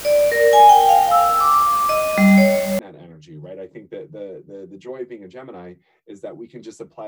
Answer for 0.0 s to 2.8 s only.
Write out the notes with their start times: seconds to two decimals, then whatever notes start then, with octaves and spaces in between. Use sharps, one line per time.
0.05 D5
0.32 A#4
0.53 G#5
0.69 G5
0.89 F5
1.11 E6
1.40 D6
1.89 D#5
2.18 G3
2.37 C#5